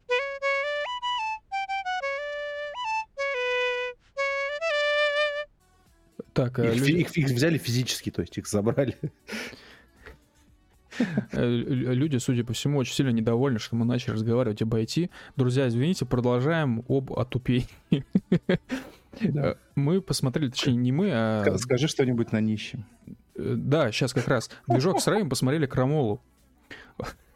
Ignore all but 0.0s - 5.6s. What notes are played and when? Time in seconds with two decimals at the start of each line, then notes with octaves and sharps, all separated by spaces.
0.09 B4
0.19 C#5
0.41 C#5
0.64 D5
0.86 B5
1.02 B5
1.19 A5
1.52 G5
1.68 G5
1.85 F#5
2.02 C#5
2.18 D5
2.74 B5
2.85 A5
3.17 C#5
3.34 B4
4.17 C#5
4.49 D5
4.60 E5
4.70 D5